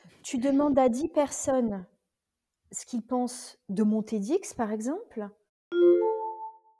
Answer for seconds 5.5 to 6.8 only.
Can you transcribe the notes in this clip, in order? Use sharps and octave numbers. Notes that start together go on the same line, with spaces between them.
F4
C5
A4
A5